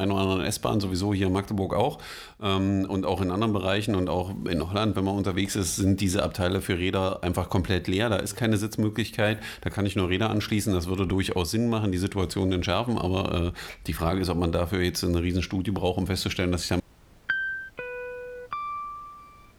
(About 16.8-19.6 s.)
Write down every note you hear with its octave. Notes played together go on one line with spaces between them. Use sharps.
G6
B4
D6